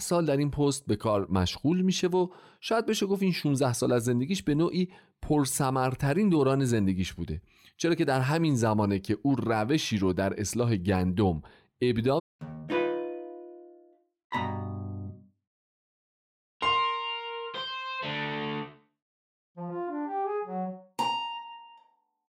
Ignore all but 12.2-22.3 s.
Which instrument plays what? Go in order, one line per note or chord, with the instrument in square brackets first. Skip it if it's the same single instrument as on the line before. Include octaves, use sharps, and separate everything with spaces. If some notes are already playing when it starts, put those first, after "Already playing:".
[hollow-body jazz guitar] D#2
D#4 F4 B4
G2 B2 A#5 B5
[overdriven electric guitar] A#4 [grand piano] C6
[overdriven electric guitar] C5
D3 A3
[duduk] F3
F4
D4
G4
G#4
F#3
[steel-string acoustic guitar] A#5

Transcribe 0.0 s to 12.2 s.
سال در این پست به کار مشغول میشه و شاید بشه گفت این 16 سال از زندگیش به نوعی پرسمرترین دوران زندگیش بوده. چرا که در همین زمانه که او روشی رو در اصلاح گندم ابدا